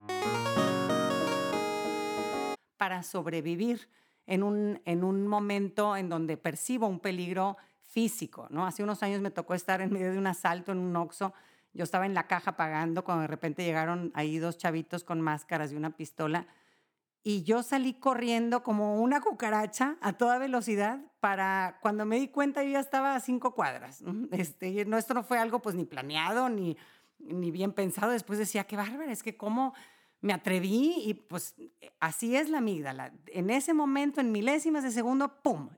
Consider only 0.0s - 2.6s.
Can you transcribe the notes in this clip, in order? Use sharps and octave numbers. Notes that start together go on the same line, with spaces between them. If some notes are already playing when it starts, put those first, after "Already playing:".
Already playing: G#2
F#4
A#2 G#4
A#4
C#5
C#3 F#3 D#5
C#5
A#3 D#4 D#5
C#5
A#3 D#4
A#4
C#5
A#3 D#4 G#4
A#3 D#4
A#3 D#4
C#4 F#4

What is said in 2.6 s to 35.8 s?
para sobrevivir en un, en un momento en donde percibo un peligro físico, ¿no? Hace unos años me tocó estar en medio de un asalto en un Oxxo, yo estaba en la caja pagando cuando de repente llegaron ahí dos chavitos con máscaras y una pistola y yo salí corriendo como una cucaracha a toda velocidad para cuando me di cuenta yo ya estaba a cinco cuadras. Este, no, esto no fue algo pues ni planeado ni, ni bien pensado. Después decía, qué bárbaro, es que cómo me atreví y pues así es la amígdala. En ese momento, en milésimas de segundo, ¡pum!